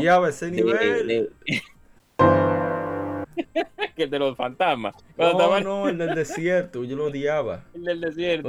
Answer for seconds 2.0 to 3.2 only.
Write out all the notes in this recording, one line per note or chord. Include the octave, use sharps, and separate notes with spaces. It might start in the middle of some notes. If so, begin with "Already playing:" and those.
G1 G2 E3 C5